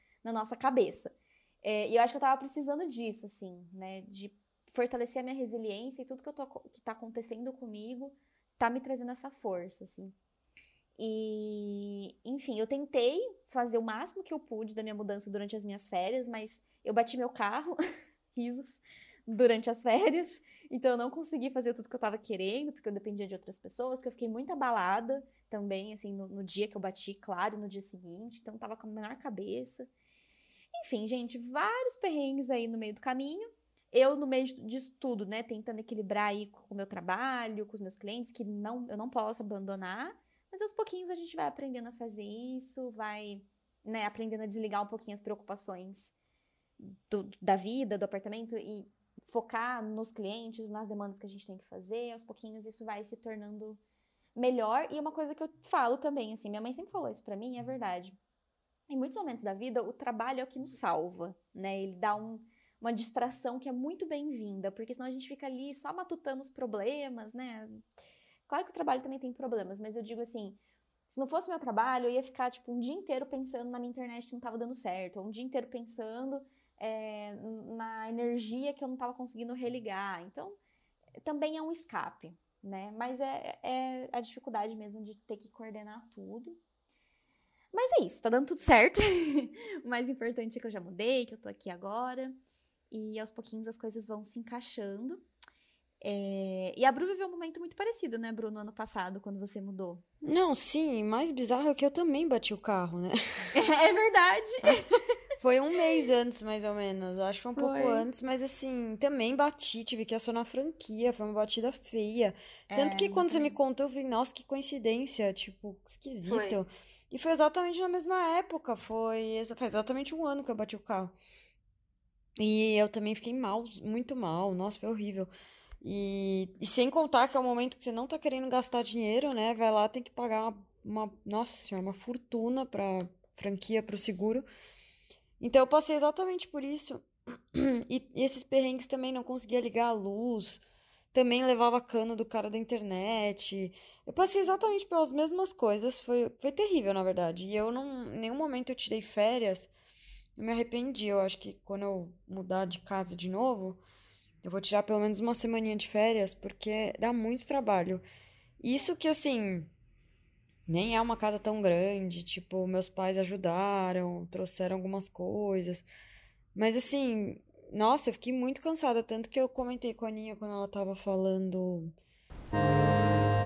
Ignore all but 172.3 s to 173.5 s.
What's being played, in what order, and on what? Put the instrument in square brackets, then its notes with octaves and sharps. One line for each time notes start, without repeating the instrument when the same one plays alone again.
[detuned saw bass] G#2 [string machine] D3 [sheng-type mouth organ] A#3 C5 A#5